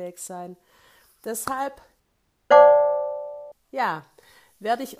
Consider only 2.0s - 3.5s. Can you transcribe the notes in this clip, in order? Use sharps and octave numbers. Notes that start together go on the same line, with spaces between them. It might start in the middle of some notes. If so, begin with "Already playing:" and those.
C5 D5 F#5 A5 D6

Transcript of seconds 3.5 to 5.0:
ja, werde ich